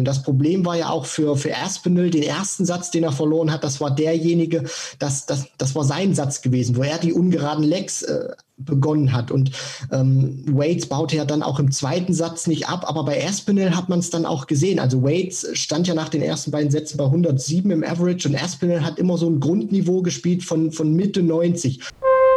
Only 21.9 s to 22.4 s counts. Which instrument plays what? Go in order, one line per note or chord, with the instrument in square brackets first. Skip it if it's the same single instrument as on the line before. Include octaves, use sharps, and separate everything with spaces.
[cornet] C5